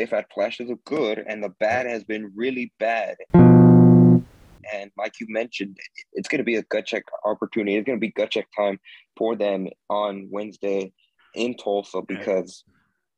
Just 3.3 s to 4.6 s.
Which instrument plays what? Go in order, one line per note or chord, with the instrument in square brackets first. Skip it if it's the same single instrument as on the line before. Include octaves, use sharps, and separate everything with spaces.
[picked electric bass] B2 F3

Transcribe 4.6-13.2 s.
And like you mentioned, it's going to be a gut check opportunity. It's going to be gut check time for them on Wednesday in Tulsa because